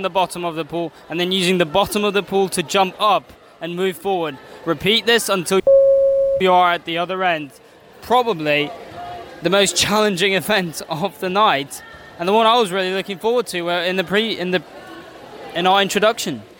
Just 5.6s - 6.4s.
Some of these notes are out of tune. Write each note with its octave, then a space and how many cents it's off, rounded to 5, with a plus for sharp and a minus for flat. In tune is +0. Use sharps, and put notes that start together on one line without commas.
C#5 -25